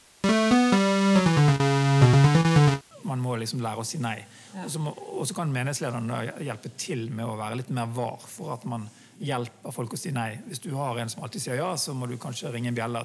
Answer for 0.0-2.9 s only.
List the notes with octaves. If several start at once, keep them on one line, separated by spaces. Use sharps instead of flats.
G3
A3
B3
G3
F#3
E3
D3
C#3
C#3
B2
C#3
D3
E3
E3
D3
C#3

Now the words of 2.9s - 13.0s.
man må liksom lære å si nei. Og, så kan menighetslederen hjelpe til med å være litt mer var for at man hjelper folk å si nei. Hvis du har en som alltid sier ja, så må du kanskje ringe en bjelle